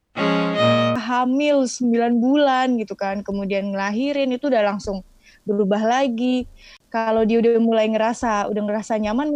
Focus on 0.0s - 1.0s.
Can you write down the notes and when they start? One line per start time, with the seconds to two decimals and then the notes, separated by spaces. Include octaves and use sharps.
0.15 F3 G#3 C#4
0.56 A#2 D#5